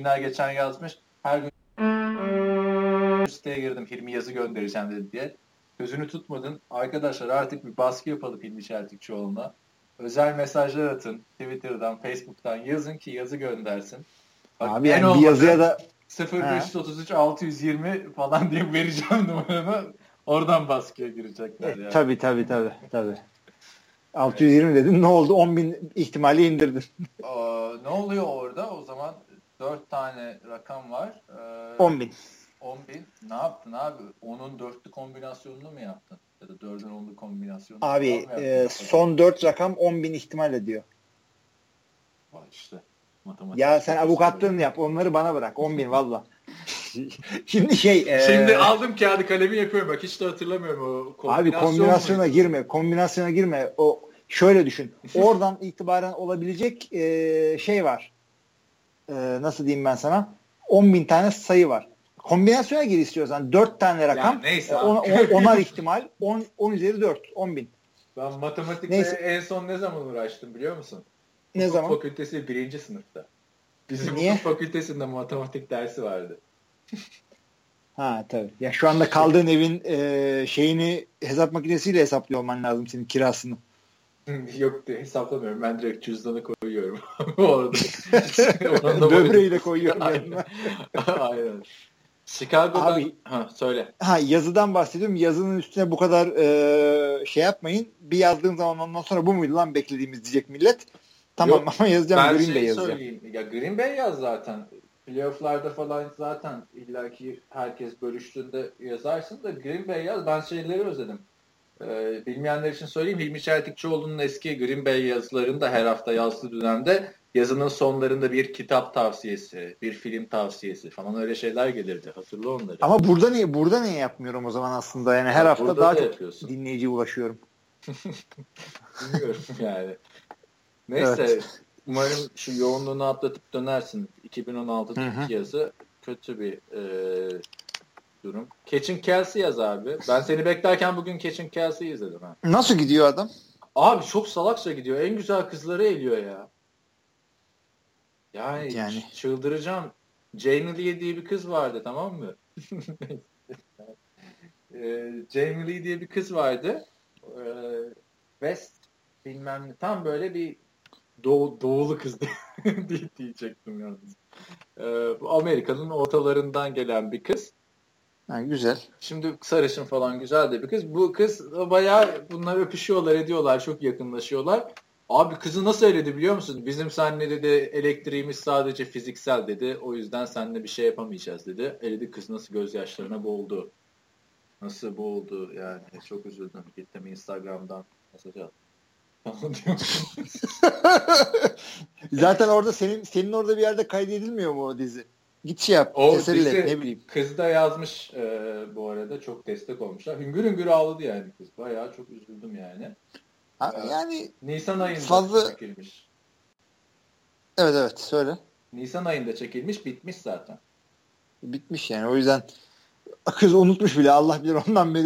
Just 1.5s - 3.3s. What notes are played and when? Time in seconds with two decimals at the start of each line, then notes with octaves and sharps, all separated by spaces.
1.79 A3
2.19 G3